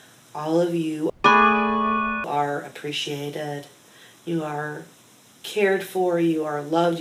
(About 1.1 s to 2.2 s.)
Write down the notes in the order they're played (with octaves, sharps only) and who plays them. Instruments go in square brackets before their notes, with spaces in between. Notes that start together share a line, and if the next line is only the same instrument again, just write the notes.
[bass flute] A3 [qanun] G#4 G#5 [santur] D5 B5 [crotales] C#6 F#6 D#7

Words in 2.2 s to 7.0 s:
are appreciated. You are cared for, you are loved,